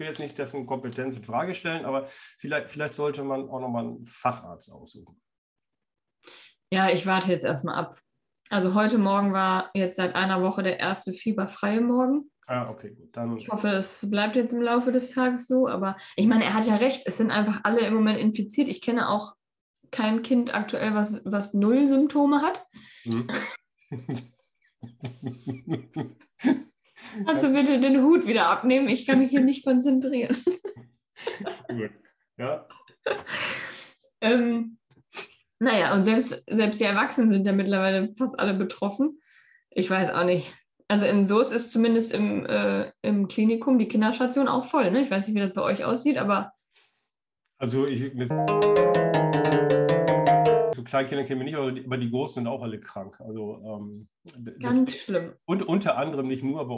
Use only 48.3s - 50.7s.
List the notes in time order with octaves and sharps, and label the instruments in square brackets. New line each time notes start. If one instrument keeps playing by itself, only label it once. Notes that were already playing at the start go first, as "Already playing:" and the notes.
Already playing: [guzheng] D#3 [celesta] C#5
[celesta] F5
[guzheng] G#3
[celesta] G#5
[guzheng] G#3
[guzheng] F3 [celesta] C#5
[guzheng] E3 [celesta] C#5
[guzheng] D#3 [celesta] G#5
[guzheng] D3 [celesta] F5
[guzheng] D#3
[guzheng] D3 [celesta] G#4
[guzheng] D3 [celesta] C5
[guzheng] E3 [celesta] C5
[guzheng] D#3 [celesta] C5
[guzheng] D#3 [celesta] F5
[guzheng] A3 [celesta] A#4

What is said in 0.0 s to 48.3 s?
will jetzt nicht dessen Kompetenz in Frage stellen, aber vielleicht, vielleicht sollte man auch nochmal einen Facharzt aussuchen. Ja, ich warte jetzt erstmal ab. Also heute Morgen war jetzt seit einer Woche der erste fieberfreie Morgen. Ah, okay, gut. Dann ich hoffe, es bleibt jetzt im Laufe des Tages so, aber ich meine, er hat ja recht, es sind einfach alle im Moment infiziert. Ich kenne auch kein Kind aktuell, was, was null Symptome hat. Hm. Kannst du bitte den Hut wieder abnehmen? Ich kann mich hier nicht konzentrieren. Gut, ja. ähm, naja, und selbst, selbst die Erwachsenen sind ja mittlerweile fast alle betroffen. Ich weiß auch nicht. Also in Soos ist zumindest im, äh, im Klinikum die Kinderstation auch voll. Ne? Ich weiß nicht, wie das bei euch aussieht, aber also ich, mit